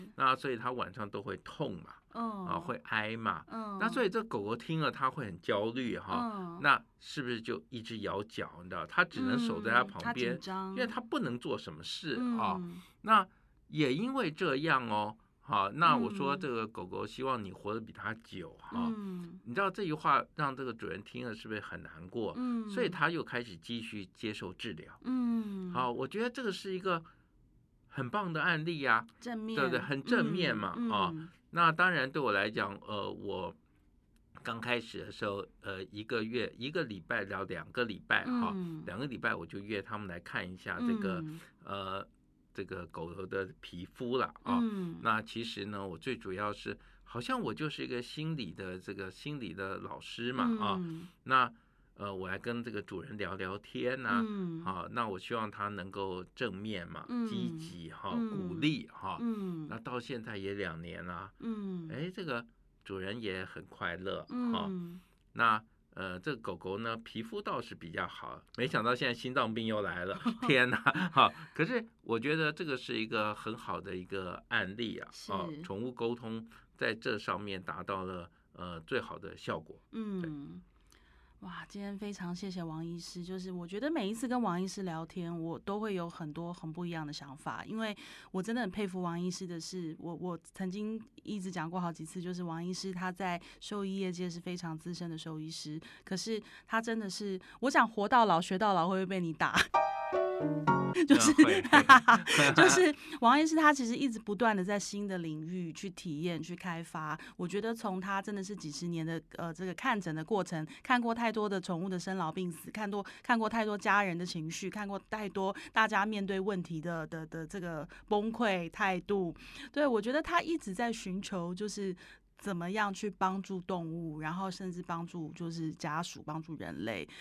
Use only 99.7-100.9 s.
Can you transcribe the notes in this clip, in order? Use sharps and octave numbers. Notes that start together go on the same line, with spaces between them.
D#5 E5 G5 G#5 A#5 D6
F#4 D5 E5
D#3 D4
F#1 F#2 C#3 A#5 C#6 F6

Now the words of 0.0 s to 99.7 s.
那所以她晚上都会痛嘛，嗯、啊会挨嘛，嗯、那所以这狗狗听了它会很焦虑哈，嗯、那是不是就一直咬脚？你知道，它只能守在它旁边，嗯、因为它不能做什么事啊。嗯、那也因为这样哦。好，那我说这个狗狗希望你活得比它久哈，嗯、你知道这句话让这个主人听了是不是很难过？嗯，所以他又开始继续接受治疗。嗯，好，我觉得这个是一个很棒的案例呀，正面，对不对？很正面嘛，嗯、啊。那当然对我来讲，呃，我刚开始的时候，呃，一个月一个礼拜聊两个礼拜哈，嗯、两个礼拜我就约他们来看一下这个，嗯、呃。这个狗狗的皮肤了啊，嗯、那其实呢，我最主要是好像我就是一个心理的这个心理的老师嘛啊，嗯、那呃，我来跟这个主人聊聊天呐、啊，那我希望他能够正面嘛，嗯、积极哈，鼓励哈，嗯、那到现在也两年了，嗯，哎，这个主人也很快乐哈，嗯、那。呃，这个狗狗呢，皮肤倒是比较好，没想到现在心脏病又来了， 天哪！好，可是我觉得这个是一个很好的一个案例啊，哦，宠物沟通在这上面达到了呃最好的效果。嗯。哇，今天非常谢谢王医师。就是我觉得每一次跟王医师聊天，我都会有很多很不一样的想法。因为我真的很佩服王医师的是，我我曾经一直讲过好几次，就是王医师他在兽医业界是非常资深的兽医师，可是他真的是，我想活到老学到老，会不会被你打？